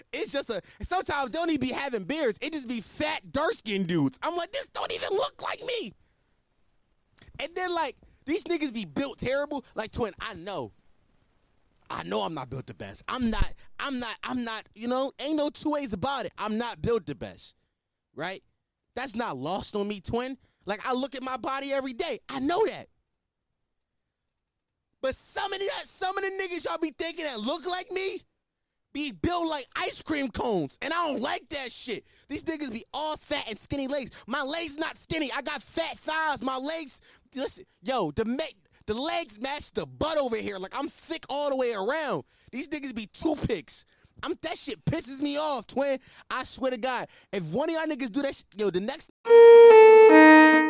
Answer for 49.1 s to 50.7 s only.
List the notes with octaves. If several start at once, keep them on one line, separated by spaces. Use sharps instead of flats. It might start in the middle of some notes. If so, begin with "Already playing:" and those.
A#4
A4
D#4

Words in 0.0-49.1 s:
It's just a sometimes don't even be having beards. It just be fat, dark skinned dudes. I'm like, this don't even look like me. And then like these niggas be built terrible. Like twin, I know. I know I'm not built the best. I'm not, I'm not, I'm not, you know, ain't no two ways about it. I'm not built the best. Right? That's not lost on me, twin. Like I look at my body every day. I know that. But some of the some of the niggas y'all be thinking that look like me be built like ice cream cones. And I don't like that shit. These niggas be all fat and skinny legs. My legs not skinny. I got fat thighs. My legs, listen, yo, the make the legs match the butt over here. Like I'm thick all the way around. These niggas be toothpicks. I'm that shit pisses me off, twin. I swear to God, if one of y'all niggas do that, sh- yo, the next